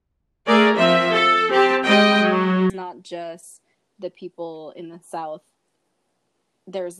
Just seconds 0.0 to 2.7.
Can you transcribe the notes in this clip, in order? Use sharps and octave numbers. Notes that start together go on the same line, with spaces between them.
A3 G#4 A#4 D5
F3 C4 E5
A4
C4 G4 A5
G3 G#3 D#5 G5
F#3